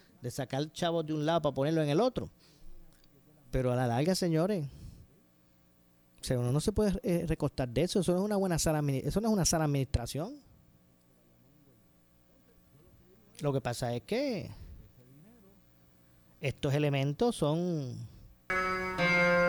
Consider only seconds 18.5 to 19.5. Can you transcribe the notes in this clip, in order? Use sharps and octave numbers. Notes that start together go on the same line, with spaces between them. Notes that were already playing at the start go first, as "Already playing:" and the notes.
Already playing: F#3
F3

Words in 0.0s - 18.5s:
de sacar chavos de un lado para ponerlo en el otro. Pero a la larga, señores, uno no se puede eh, recostar de eso. Eso no es una buena sana, eso no es una sana administración. Lo que pasa es que estos elementos son,